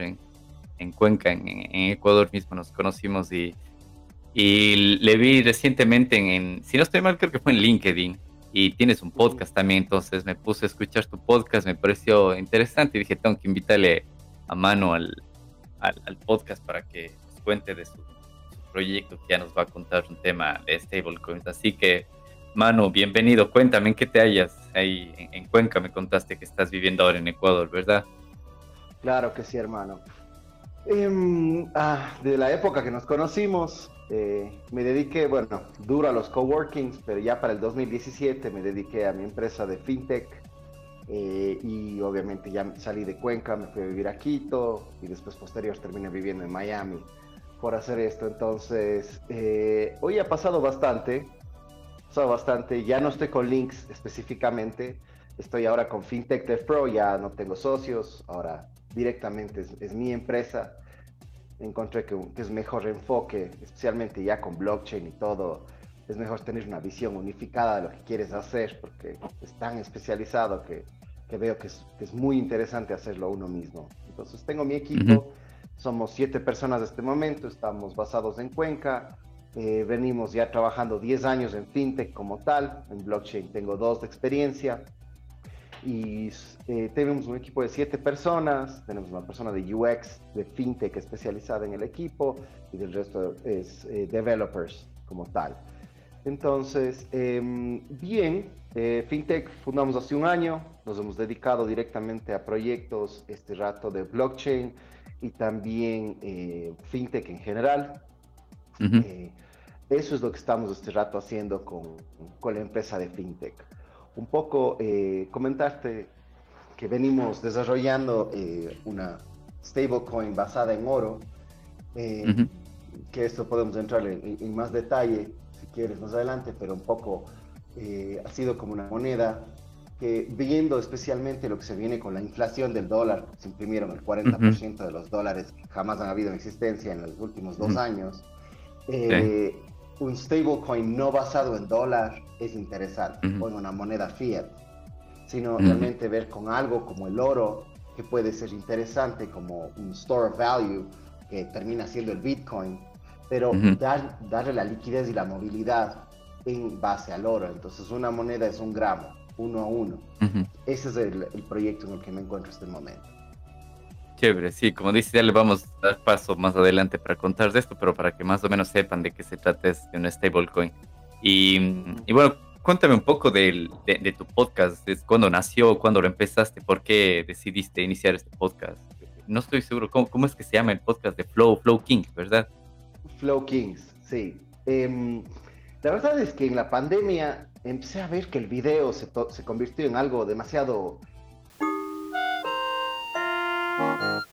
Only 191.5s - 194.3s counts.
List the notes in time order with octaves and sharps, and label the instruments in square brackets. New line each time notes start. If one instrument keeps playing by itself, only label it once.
[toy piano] D#4 G4 D#6
[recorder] F5 [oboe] F#5
[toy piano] A#4 [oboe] C5 [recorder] A#5
[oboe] F4 [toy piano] E5
[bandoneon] D#3 A#3 C#4
[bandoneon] G#2 D#3 [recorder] F6